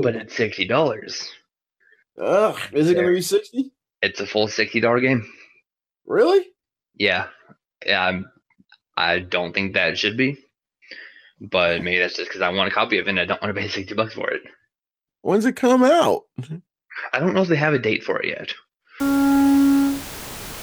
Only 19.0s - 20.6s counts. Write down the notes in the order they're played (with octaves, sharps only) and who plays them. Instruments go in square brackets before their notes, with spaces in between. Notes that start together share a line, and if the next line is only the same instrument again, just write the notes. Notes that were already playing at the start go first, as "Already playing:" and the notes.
Already playing: [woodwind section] C#4